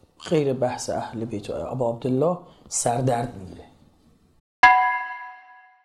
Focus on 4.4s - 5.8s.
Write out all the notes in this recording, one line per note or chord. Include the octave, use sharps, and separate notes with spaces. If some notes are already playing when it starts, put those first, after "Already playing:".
F#5 B5 G#6 C7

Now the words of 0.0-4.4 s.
غیر بحث اهل بیت. و عبدالله سردرد می‌گیره.